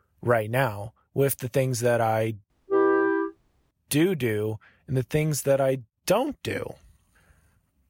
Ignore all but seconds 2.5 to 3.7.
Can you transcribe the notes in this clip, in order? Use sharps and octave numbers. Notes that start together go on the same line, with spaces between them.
B2 E4 G4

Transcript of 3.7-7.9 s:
do do and the things that I don't do.